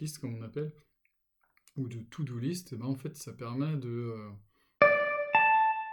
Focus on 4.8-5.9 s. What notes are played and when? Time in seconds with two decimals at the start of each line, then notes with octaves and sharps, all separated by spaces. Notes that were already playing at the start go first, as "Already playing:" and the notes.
4.82 D5
5.35 A5